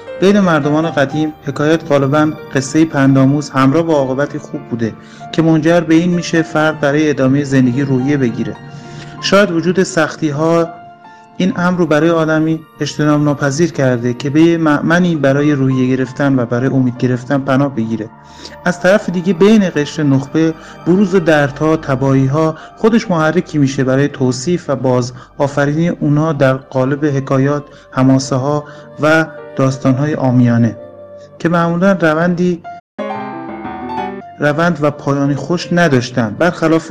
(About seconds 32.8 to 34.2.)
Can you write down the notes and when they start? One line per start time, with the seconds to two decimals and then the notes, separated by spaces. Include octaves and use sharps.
32.98 G#3 C#5 D#5
33.10 G5 A5
33.14 C3
33.20 G5 A5
33.32 E3
33.48 C#2
33.64 E2
33.81 B2
33.89 A5
33.97 G3 F#5 G#5